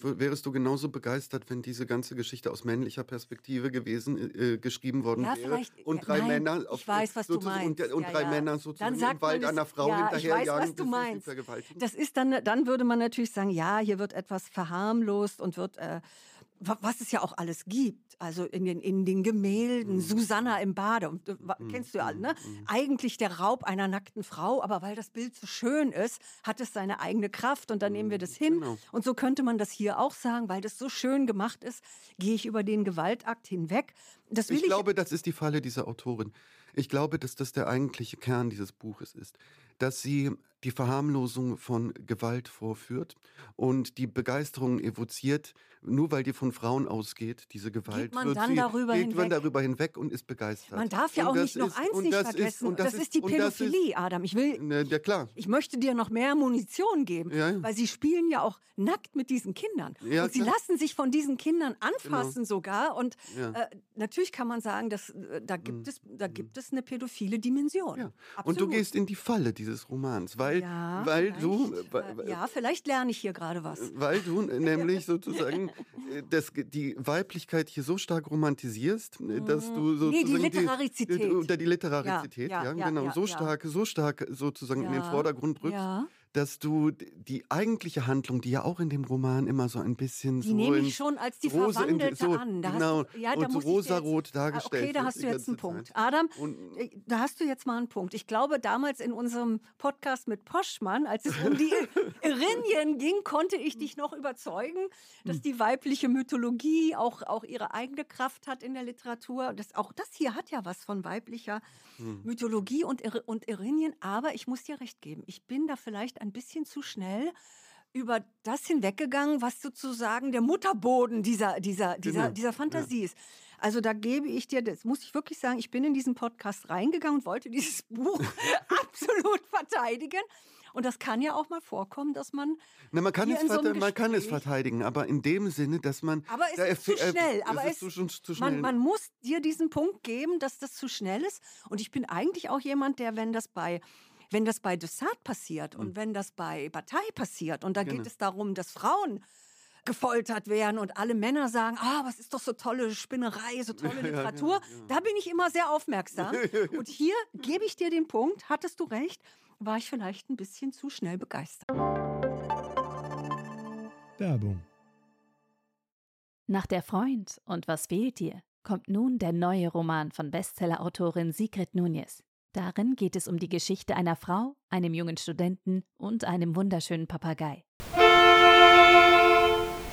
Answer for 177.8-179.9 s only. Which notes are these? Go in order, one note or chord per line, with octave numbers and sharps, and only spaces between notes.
F4 A4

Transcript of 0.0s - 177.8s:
Wärst du genauso begeistert, wenn diese ganze Geschichte aus männlicher Perspektive gewesen, äh, geschrieben worden ja, wäre? Und drei nein, Männer auf, ich weiß, was du meinst. Und, und ja, drei ja. Männer sozusagen dann sagt im Wald einer Frau ja, hinterherjagen. Ich weiß, was du meinst. Das ist dann, dann würde man natürlich sagen, ja, hier wird etwas verharmlost und wird äh, was es ja auch alles gibt, also in den, in den Gemälden, mhm. Susanna im Bade, und, mhm. kennst du ja alle, ne? Mhm. Eigentlich der Raub einer nackten Frau, aber weil das Bild so schön ist, hat es seine eigene Kraft und dann nehmen wir das hin. Genau. Und so könnte man das hier auch sagen, weil das so schön gemacht ist, gehe ich über den Gewaltakt hinweg. Das will ich, ich glaube, das ist die Falle dieser Autorin. Ich glaube, dass das der eigentliche Kern dieses Buches ist, dass sie die Verharmlosung von Gewalt vorführt und die Begeisterung evoziert, nur weil die von Frauen ausgeht, diese Gewalt. Geht man dann sie, darüber geht hinweg? man darüber hinweg und ist begeistert. Man darf ja auch nicht noch eins nicht vergessen. Ist, und das, das, ist die Pädophilie, ist, Adam. Ich will, ne, ja klar. Ich möchte dir noch mehr Munition geben, ja, weil sie spielen ja auch nackt mit diesen Kindern ja, und sie klar. lassen sich von diesen Kindern anfassen genau. sogar. Und äh, natürlich kann man sagen, dass äh, da gibt mhm. es, da gibt es eine pädophile Dimension. Ja. Und du gehst in die Falle dieses Romans, weil, ja, weil du. Äh, ja, vielleicht lerne ich hier gerade was. Weil du nämlich sozusagen äh, das, die Weiblichkeit hier so stark romantisierst, dass du sozusagen. Nee, die Literarizität. Die, oder die Literarizität, ja, ja, ja genau. so stark, so stark sozusagen in den Vordergrund rückst dass du die eigentliche Handlung, die ja auch in dem Roman immer so ein bisschen die so nehme ich schon als die in- Verwandelte so, an. Da genau, hast ja, da so rosarot jetzt, dargestellt Okay, da hast du jetzt einen ganze Punkt. Zeit. Adam, Und- äh, da hast du jetzt mal einen Punkt. Ich glaube, damals in unserem Podcast mit Poschmann, als es um die Irinien ging, konnte ich dich noch überzeugen, dass die weibliche Mythologie auch, auch ihre eigene Kraft hat in der Literatur. Das, auch das hier hat ja was von weiblicher Mythologie und, und Irinien. Aber ich muss dir recht geben, ich bin da vielleicht ein bisschen zu schnell über das hinweggegangen, was sozusagen der Mutterboden dieser, dieser, dieser, Genau, dieser Fantasie ist. Also da gebe ich dir, das muss ich wirklich sagen, ich bin in diesen Podcast reingegangen und wollte dieses Buch absolut verteidigen. Und das kann ja auch mal vorkommen, dass man. Na, man kann, es, so verte- man kann es Gespräch- verteidigen, aber in dem Sinne, dass man. Aber es da ist zu äh, schnell. Aber es ist zu, zu schnell. Man, man muss dir diesen Punkt geben, dass das zu schnell ist. Und ich bin eigentlich auch jemand, der, wenn das bei wenn das bei Dessart passiert und wenn das bei Bataille passiert und da geht Genau. es darum, dass Frauen gefoltert werden und alle Männer sagen, ah, was ist doch so tolle Spinnerei, so tolle Literatur. Da bin ich immer sehr aufmerksam. Und hier gebe ich dir den Punkt, hattest du recht, war ich vielleicht ein bisschen zu schnell begeistert. Werbung. Nach der Freund und was fehlt dir kommt nun der neue Roman von Bestsellerautorin Sigrid Núñez. Darin geht es um die Geschichte einer Frau, einem jungen Studenten und einem wunderschönen Papagei.